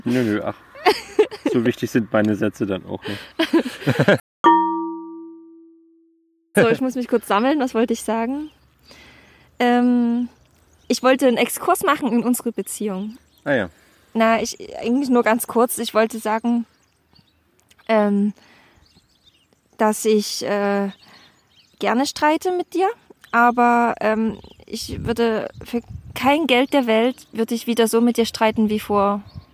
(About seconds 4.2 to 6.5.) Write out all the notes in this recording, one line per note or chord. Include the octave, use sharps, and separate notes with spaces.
E4 D6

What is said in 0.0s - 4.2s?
Nö, nö, ach. So wichtig sind meine Sätze dann auch nicht.